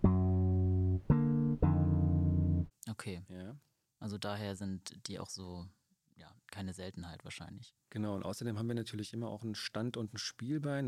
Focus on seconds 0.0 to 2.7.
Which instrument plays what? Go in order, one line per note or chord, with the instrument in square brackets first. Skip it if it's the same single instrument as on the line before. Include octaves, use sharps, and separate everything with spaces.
[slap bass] F#2 F#3
D3 A#3
F2 D3 D#3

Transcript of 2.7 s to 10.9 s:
Okay. Ja. Also daher sind die auch so, ja, keine Seltenheit wahrscheinlich. Genau, und außerdem haben wir natürlich immer auch einen Stand und ein Spielbein.